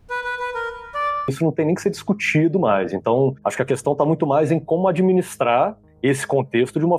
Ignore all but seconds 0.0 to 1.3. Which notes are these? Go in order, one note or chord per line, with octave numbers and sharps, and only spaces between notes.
B4
B4
B4
A#4
D5